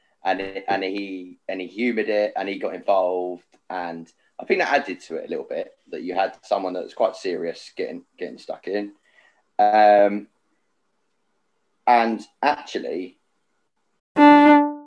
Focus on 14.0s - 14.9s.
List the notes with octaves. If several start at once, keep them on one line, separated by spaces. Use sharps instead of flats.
D4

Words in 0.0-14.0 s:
and and he and he humoured it and he got involved and I think that added to it a little bit that you had someone that's quite serious getting getting stuck in. Um, and actually,